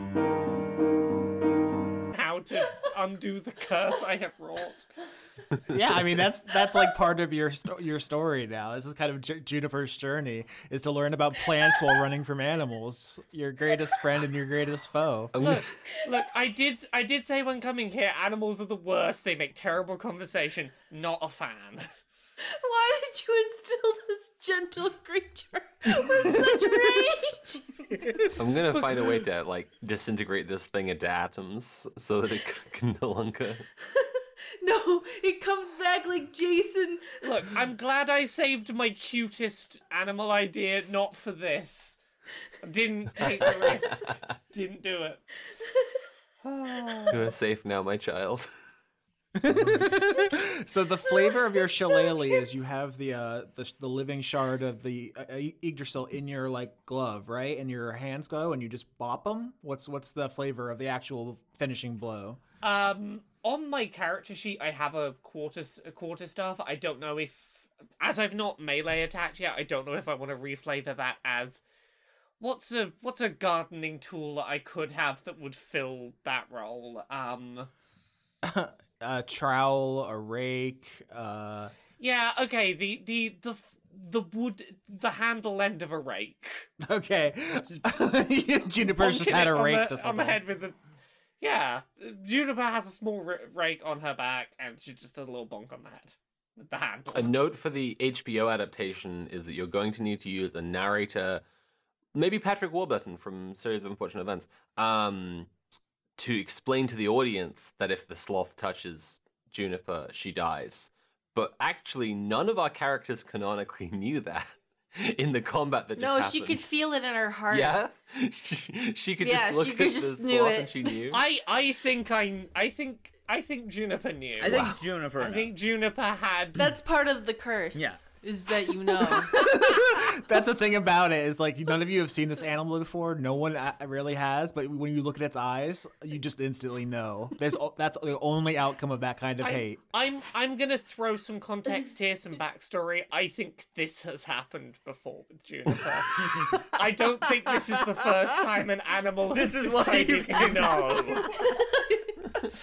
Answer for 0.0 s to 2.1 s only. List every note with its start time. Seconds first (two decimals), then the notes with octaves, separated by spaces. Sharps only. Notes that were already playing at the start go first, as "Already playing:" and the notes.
Already playing: G2
0.15 D#3 A#3 D#4 A#4
0.47 G2
0.78 D#3 A#3 D#4 A#4
1.10 G2
1.41 D#3 A#3 D#4 A#4
1.72 G2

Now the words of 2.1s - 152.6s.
how to undo the curse I have wrought? yeah, I mean that's that's like part of your sto- your story now. This is kind of Ju- Juniper's journey is to learn about plants while running from animals. Your greatest friend and your greatest foe. Look, look, I did, I did say when coming here, animals are the worst. They make terrible conversation. Not a fan. Why did you instill this gentle creature with such rage? I'm gonna find a way to like disintegrate this thing into atoms so that it c- can no longer. No, it comes back like Jason. Look, I'm glad I saved my cutest animal idea, not for this. Didn't take the risk. Didn't do it. You are safe now, my child. So the flavor of your shillelagh is you have the uh, the, the living shard of the uh, Yggdrasil in your like glove, right? And your hands go, and you just bop them. What's what's the flavor of the actual finishing blow? Um, on my character sheet, I have a quarter a quarter staff. I don't know if, as I've not melee attacked yet, I don't know if I want to reflavor that as what's a what's a gardening tool that I could have that would fill that role. Um, A trowel, a rake. Uh, yeah, okay. The the the f- the wood, the handle end of a rake. okay, Juniper's just had it a on rake the, on the head with the. Yeah, Juniper has a small rake on her back, and she just does a little bonk on the head with the handle. A note for the HBO adaptation is that you're going to need to use a narrator, maybe Patrick Warburton from Series of Unfortunate Events, um, to explain to the audience that if the sloth touches Juniper, she dies. But actually, none of our characters canonically knew that in the combat that just No, she could feel it in her heart. Yeah, she, she could Yeah, just look she at could the just sloth knew it. and she knew. I I think I I think I think Juniper knew. I think Juniper. I think Juniper had. That's part of the curse. Yeah. Is that you know. That's the thing about it is like none of you have seen this animal before. No one uh, really has, but when you look at its eyes, you just instantly know. There's that's the only outcome of that kind of I, hate. I'm I'm gonna throw some context here, some backstory. I think this has happened before with Juniper. I don't think this is the first time an animal This has is why you- decided no.